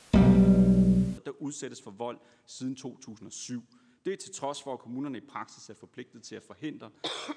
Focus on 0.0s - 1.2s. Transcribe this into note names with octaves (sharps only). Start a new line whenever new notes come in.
B1 G3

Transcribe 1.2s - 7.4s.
der udsættes for vold siden 2007. Det er til trods for, at kommunerne i praksis er forpligtet til at forhindre,